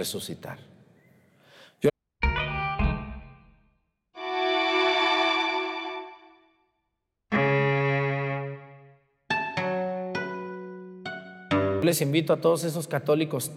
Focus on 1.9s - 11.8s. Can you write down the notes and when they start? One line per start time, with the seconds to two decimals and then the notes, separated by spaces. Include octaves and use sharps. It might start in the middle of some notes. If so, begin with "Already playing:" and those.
2.23 D2 A#4
2.36 B4 D5 D#5
2.48 G4
2.79 D#3 E3 G#3 A3 D#4
4.19 E4 F#4 A5 D6
7.32 C#3
9.30 A5
9.57 F#3
10.15 B4
11.05 F#5
11.51 G2